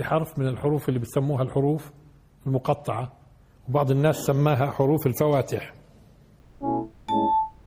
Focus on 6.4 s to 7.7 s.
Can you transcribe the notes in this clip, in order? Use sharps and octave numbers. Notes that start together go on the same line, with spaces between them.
B2 A3 C#4 E4
A2 G#3 C#4 E4 A5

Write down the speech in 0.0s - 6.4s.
بحرف من الحروف اللي بيسموها الحروف المقطعة. وبعض الناس سماها حروف الفواتح.